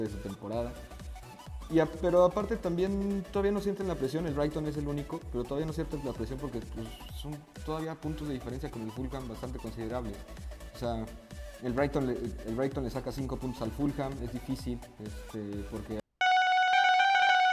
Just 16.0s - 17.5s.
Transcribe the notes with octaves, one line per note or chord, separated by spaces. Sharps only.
F#5
G5
F#5
G5
F#5
G5
F#5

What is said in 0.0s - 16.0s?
de su temporada. Y pero aparte también todavía no sienten la presión, el Brighton es el único, pero todavía no sienten la presión porque pues, son todavía puntos de diferencia con el Fulham bastante considerables. O sea, el Brighton, el Brighton le saca 5 puntos al Fulham, es difícil, este, porque